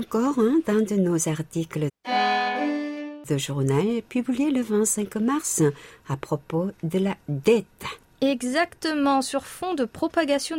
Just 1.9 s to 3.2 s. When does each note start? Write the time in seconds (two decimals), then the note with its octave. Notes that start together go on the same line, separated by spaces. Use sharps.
2.05 G#3 B3
2.56 D4